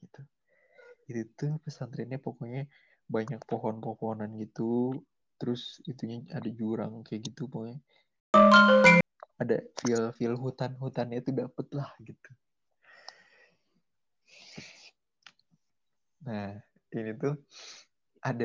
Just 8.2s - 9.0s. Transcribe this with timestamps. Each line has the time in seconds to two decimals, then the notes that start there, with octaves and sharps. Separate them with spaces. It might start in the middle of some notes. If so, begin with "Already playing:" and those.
8.34 G#3 D5 D6
8.52 C6 F6 G7
8.68 C5
8.84 F3 F#6 C7 D7